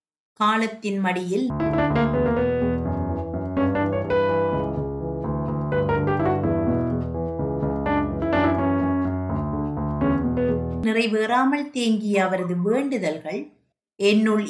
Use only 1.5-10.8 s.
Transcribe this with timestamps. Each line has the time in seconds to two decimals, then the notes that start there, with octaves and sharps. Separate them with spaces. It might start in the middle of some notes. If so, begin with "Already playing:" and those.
Already playing: D2
1.60 E4
1.66 D3
1.73 E4
1.78 D4
1.90 D2
1.95 A#3
2.14 E2 B3
2.26 A#3
2.37 B2 B3
2.61 E2
2.85 F#2
3.09 E3
3.33 F#2
3.57 G2 C#4
3.75 D4
3.81 E3
3.93 C#5
4.04 G2
4.10 B4
4.29 E3
4.53 C#2
4.77 C#2
5.00 E3
5.24 D2
5.48 D2
5.72 G2 B4
5.89 A#4
5.96 D3
6.07 G4
6.19 G2 E4
6.25 F#4
6.43 E2 E4
6.67 B2
6.91 E2
7.14 E3
7.39 C#2
7.62 C#2
7.86 F#2 D4
8.10 E3
8.22 E4
8.33 F#2 D4
8.44 E4
8.58 E3 C#4
8.81 F#2
9.05 F#2
9.29 D2
9.53 D3
9.77 D2
10.01 E2 C#4
10.24 B2
10.37 B3
10.48 E2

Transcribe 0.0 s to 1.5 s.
காலத்தின் மடியில்